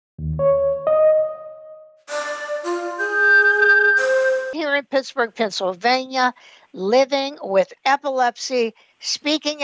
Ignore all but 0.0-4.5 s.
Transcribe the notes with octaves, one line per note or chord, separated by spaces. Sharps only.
D#2
C#5
D#5
D5
F4
G#4 G6
C5